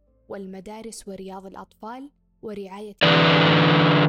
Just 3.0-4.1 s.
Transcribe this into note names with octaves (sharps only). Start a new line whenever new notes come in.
D3 E3 B4 D5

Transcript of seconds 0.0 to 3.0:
والمدارس ورياض الأطفال ورعاية